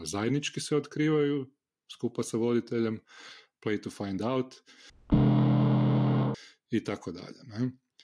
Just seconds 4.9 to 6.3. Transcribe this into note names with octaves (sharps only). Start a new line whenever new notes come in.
C3 E3 G#3 D4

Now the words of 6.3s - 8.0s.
i tako dalje. Ne?